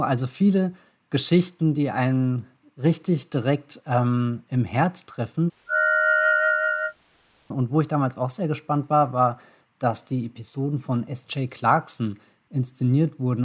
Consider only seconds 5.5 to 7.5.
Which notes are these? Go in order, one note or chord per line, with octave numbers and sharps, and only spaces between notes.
D#5 F6 F#6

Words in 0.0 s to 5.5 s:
Also viele Geschichten, die einen richtig direkt ähm, im Herz treffen.